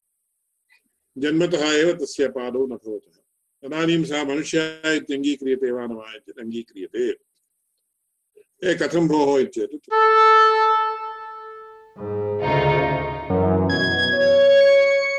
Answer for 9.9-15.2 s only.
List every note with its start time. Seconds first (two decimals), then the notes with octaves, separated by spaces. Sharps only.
9.91 A4
11.96 G#2
12.42 D2 C#3 D#4 F4
13.30 F#2 E3
13.69 B2 G#6
14.14 C#5
14.61 C#7